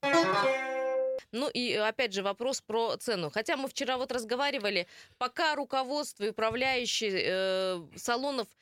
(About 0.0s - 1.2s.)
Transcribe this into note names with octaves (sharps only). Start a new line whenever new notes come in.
C#4
E4
F#3
G3
C4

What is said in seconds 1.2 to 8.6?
Ну, и, опять же, вопрос про цену. Хотя мы вчера вот разговаривали, пока руководство и управляющие э, салонов